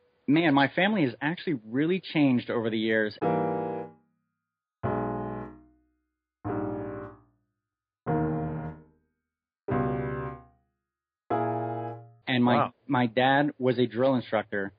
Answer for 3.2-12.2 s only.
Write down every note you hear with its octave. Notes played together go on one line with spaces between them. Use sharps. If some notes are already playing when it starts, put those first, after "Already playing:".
G#2 E3 G3 A#3
B1 B2 G#3
A#1 G#2 G3
E1 D#2 D#3 A#3
C#2 B2 G3
A#2 A#3 E4 G#4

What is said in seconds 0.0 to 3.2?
Man, my family has actually really changed over the years.